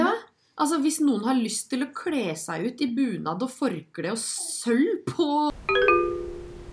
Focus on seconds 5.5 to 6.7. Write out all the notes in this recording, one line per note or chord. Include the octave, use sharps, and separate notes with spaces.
G4
B4
G#4
F4